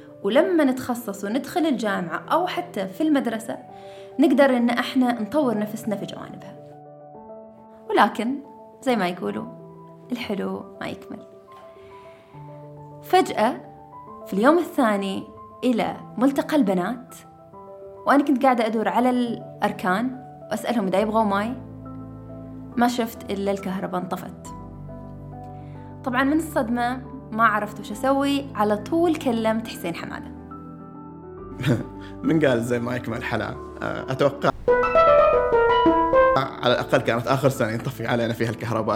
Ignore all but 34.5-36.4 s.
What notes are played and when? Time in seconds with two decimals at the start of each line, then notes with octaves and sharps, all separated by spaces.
34.68 B4
34.83 E6
34.95 E5
35.07 D5
35.18 D#5
35.33 B4
35.52 A#4
35.69 B5
35.86 E4
36.13 C5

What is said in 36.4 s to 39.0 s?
على الأقل كانت آخر سنة ينطفي علينا فيها الكهرباء